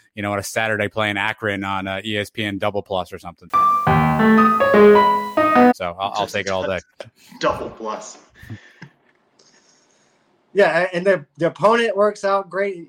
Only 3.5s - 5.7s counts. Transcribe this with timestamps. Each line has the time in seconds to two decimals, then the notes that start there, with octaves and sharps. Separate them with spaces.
3.54 D6
3.87 D#2
4.19 A3
4.38 D#6
4.60 C#5
4.74 G#3
4.95 B5
5.37 D#4
5.55 B3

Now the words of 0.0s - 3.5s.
you know, on a Saturday playing Akron on uh, ESPN double plus or something.